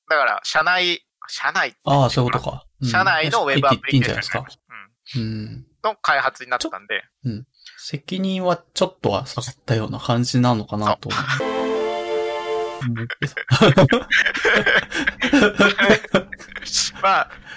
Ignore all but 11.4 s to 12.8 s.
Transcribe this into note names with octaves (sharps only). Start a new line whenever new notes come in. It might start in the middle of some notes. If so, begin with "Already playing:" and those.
Already playing: A3 C4 E4 A4 C5
F4 A4 D5 F5